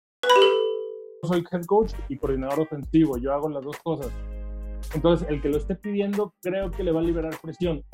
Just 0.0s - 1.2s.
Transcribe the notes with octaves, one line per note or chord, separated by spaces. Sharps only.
B4
B5
G4
A4